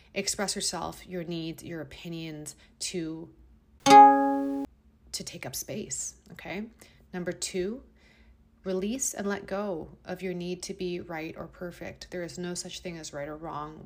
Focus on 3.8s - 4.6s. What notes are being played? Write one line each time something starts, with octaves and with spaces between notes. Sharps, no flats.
C#4 G#4